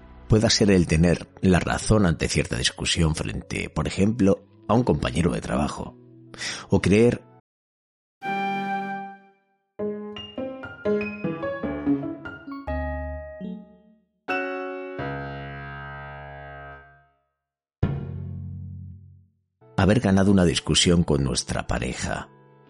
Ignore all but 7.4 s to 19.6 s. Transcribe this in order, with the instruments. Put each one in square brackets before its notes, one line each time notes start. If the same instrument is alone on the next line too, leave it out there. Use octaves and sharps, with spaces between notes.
[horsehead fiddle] G3 G5
[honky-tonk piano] G#3
F7
C4
F6
G#3
D#7
E3
C#5
D2
C#3
E4
F6
[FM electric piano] C#4 C#6
[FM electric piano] D2 C4 [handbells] D#5 G#5
[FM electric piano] F#3 A3
[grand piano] C#4 F#4 E6 F#6 E7
C#2
[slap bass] F#2 C#3 F3 A3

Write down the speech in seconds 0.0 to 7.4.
pueda ser el tener la razón ante cierta discusión frente, por ejemplo, a un compañero de trabajo, o creer